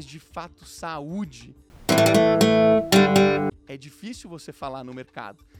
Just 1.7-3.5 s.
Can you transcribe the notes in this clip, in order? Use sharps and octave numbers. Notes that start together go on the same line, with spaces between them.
A2 E3 C4
A3
G3
A3
A3
G2 D3 G3
G3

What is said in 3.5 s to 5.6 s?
é difícil você falar no mercado.